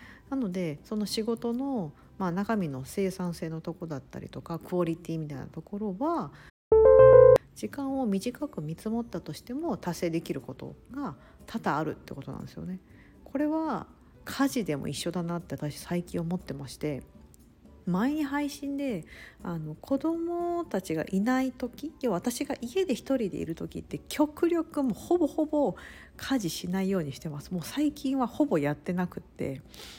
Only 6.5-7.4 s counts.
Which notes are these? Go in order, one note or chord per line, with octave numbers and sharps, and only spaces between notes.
C2 A4
C5
B2 C5
B4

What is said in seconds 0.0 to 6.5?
なのでその仕事の、まあ、中身の生産性のとこだったりとかクオリティみたいなところは